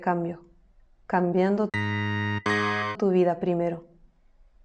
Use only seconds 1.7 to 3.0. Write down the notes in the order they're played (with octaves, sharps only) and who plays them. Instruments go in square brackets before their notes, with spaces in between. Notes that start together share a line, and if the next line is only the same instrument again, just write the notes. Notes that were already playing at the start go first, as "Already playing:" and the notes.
[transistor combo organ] G#2 A#5 [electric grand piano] B6
[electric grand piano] G#2 A#6 [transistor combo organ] G#4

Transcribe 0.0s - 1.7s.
cambio, cambiando